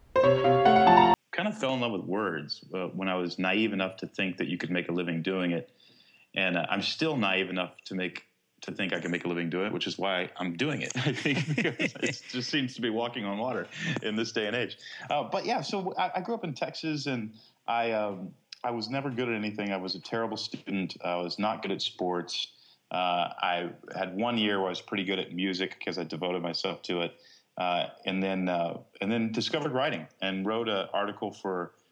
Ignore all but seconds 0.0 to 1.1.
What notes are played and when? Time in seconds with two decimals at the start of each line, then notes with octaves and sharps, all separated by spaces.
0.16 C5
0.23 C3 C#5
0.44 C3 F5
0.65 A3 F#5
0.76 F#5
0.87 F3 A5
0.97 A#5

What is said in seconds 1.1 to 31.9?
kind of fell in love with words uh, when I was naive enough to think that you could make a living doing it, and uh, I'm still naive enough to make to think I can make a living doing it, which is why I'm doing it. I think because it just seems to be walking on water in this day and age. Uh, but yeah, so I, I, grew up in Texas, and I um, I was never good at anything. I was a terrible student. I was not good at sports. Uh, I had one year where I was pretty good at music because I devoted myself to it. Uh, and then uh, and then discovered writing and wrote an article for